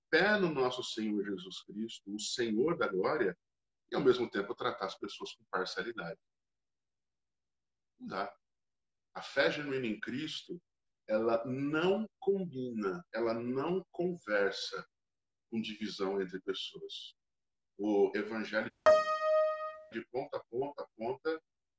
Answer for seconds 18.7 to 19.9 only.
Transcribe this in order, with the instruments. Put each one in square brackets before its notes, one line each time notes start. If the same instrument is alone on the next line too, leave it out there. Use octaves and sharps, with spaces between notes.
[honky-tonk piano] D#5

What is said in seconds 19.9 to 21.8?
de ponta a ponta, a ponta,